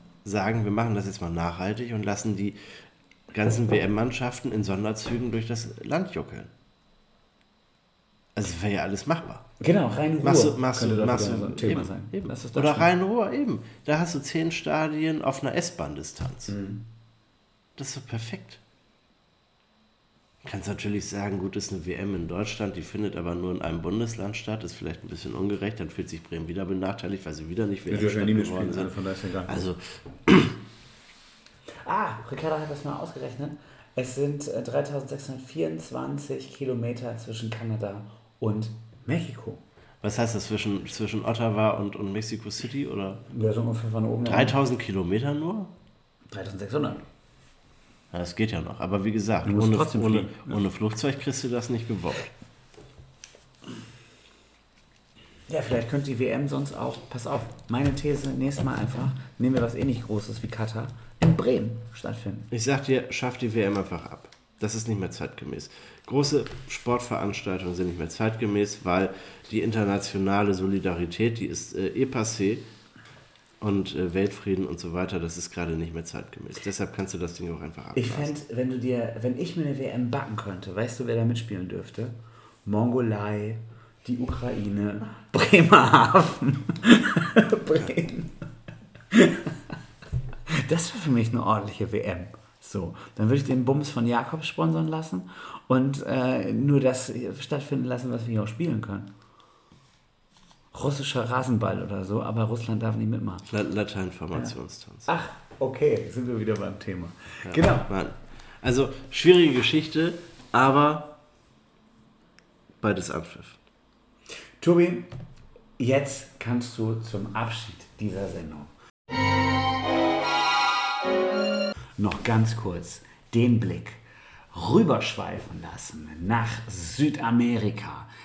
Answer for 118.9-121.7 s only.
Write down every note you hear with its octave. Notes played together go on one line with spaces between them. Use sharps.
G1 C4 A#4 A#5 B5 C#7
G5 C6
C4 E4 G#4 A#4 D#5 F#5
G5 G#5 B5 C#6 D#6 F6
G#3 C4 F#4 C#5 D#5
D5 F6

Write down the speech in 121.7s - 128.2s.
noch ganz kurz den Blick rüberschweifen lassen nach Südamerika.